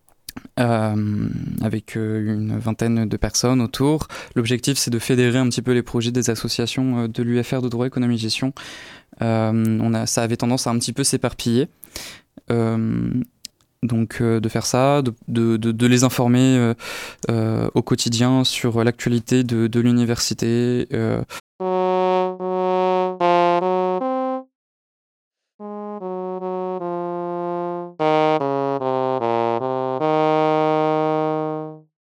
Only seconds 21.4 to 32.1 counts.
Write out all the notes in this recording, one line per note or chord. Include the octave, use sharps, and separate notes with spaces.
F#3
F#3
F3
F#3
C4
G#3
F#3
F#3
F3
D#3
C#3
C3
A#2
C3
D#3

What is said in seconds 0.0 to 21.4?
Avec une vingtaine de personnes autour. L'objectif, c'est de fédérer un petit peu les projets des associations de l'UFR de droit, économie et gestion. ça avait tendance à un petit peu s'éparpiller. Donc euh, de faire ça, de, de, de, les informer euh, euh, au quotidien sur l'actualité de, de l'université, euh,